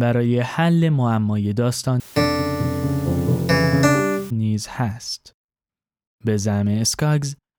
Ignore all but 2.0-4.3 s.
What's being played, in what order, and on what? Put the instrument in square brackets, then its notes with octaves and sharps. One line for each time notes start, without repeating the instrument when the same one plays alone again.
[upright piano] F1 [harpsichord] D3
[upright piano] C#3
F1
C#3
F2
F1
[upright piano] C#3 [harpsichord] E3
[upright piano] C#3
[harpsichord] D4
[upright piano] G3